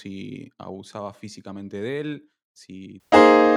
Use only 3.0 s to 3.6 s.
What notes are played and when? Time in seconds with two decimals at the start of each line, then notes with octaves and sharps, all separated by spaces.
3.12 A#3 D#4 G#4 C5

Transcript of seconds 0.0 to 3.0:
si abusaba físicamente de él, si